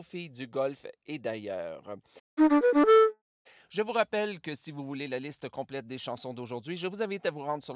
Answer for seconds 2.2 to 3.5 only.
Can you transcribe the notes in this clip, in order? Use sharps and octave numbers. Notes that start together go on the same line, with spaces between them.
D#4
D4
B4
D4
A4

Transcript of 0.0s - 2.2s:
filles du Golfe et d'ailleurs.